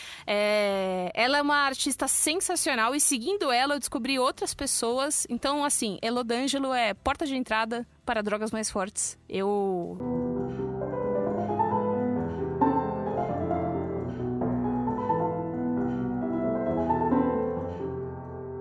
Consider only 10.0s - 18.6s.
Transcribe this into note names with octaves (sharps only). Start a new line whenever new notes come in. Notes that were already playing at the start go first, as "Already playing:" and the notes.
Already playing: E2 C3 E3 B3 B4
F3
C2
C3
D4 C5
B4
G#3
D4 D5
G#2 F4 F5
F4 F5
F3 G#4 G#5
A4 A5
G#2 B4 B5
B3
E2
C3
C4 A4 A5
G#3
F1 G#4 G#5
F4 F5
F2 D4 D5
E4 E5
F1 F4 F5
C3
B1
B2
B1 F4 F5
B3 G#4 G#5
G#2 A4 A5
B4 B5
E3 A4 A5
F4 F5
E4
B3
C2
B2
C2 E4 E5
E4 E5
A3 C5
C5
E2 E4 E5
G#4 G#5
B2 A4 A5
A4 A5
C4 B4 B5
A3
F2
C3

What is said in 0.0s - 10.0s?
É, ela é uma artista sensacional e seguindo ela eu descobri outras pessoas. Então, assim, Elo D'Angelo é porta de entrada para drogas mais fortes. Eu